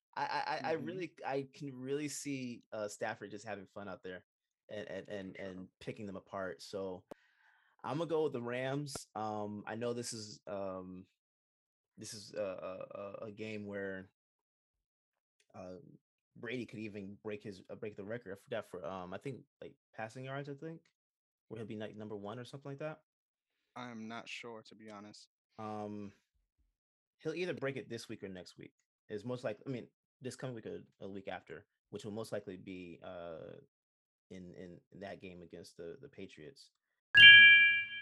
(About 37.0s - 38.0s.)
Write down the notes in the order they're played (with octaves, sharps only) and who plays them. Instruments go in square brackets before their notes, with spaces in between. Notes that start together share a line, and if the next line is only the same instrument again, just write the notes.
[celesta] G#6
F7
G7
D7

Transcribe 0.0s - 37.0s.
I I, I I really I can really see uh Stafford just having fun out there and and and, and picking them apart. So I'm gonna go with the Rams. Um, I know this is um this is a, a- a game where uh Brady could even break his uh, break the record. I forgot for um I think like passing yards. I think where he'll be like number one or something like that. I'm not sure to be honest. Um, he'll either break it this week or next week. Is most likely. I mean, this coming week or a week after, which will most likely be uh in in, in that game against the the Patriots.